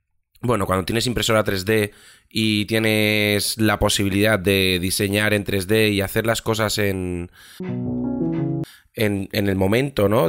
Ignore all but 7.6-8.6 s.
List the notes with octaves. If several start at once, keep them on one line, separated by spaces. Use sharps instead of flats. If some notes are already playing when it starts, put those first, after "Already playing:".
Already playing: F#3
B2
B1
C#4
E3
C#3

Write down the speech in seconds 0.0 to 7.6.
bueno, cuando tienes impresora 3D y tienes la posibilidad de diseñar en 3D y hacer las cosas en,